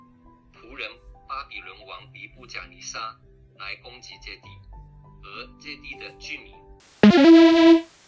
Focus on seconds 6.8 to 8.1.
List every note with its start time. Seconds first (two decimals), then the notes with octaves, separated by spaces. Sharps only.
7.03 G#3
7.10 F4
7.17 C#4
7.24 E4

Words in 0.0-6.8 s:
仆人巴比伦王尼布甲尼撒来攻击这地和这地的居民，